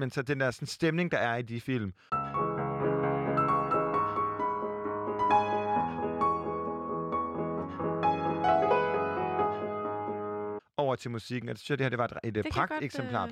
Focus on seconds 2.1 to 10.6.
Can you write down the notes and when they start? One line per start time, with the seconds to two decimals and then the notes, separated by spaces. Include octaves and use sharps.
2.12 C#2 E6
2.34 C#3 E3 G#3 C#6
2.57 C#2
2.80 C#3 E3 G#3
3.03 C#2
3.26 C#3 E3 G#3
3.37 E6
3.48 C#2 C#6
3.71 C#3 E3 G#3 E6
3.93 G#2 C#6
4.16 G#3 C#6
4.39 G#2 B5
4.62 G#3
4.85 G#2
5.07 G#3
5.19 B5
5.29 G#2 G#5
5.53 G#3
5.76 E2
5.98 E3 G#3
6.21 E2 C#6
6.43 E3 G#3
6.67 E2
6.89 E3 G#3
7.12 E2 C#6
7.35 E3 G#3
7.57 F#2
7.80 E3 G#3
8.03 F#2 G#5
8.25 E3 G#3
8.44 F#5
8.48 F#2 E5
8.62 G#4
8.71 G#3 B4
8.76 E3
8.94 F#2 G#4
9.16 E3 G#3 F#4
9.39 G#2 G#4
9.62 G#3
9.85 G#2
10.08 G#3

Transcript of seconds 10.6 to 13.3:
over til musikken. Og det synes jeg, det her det var et, et Det pragt godt, eksemplar øh,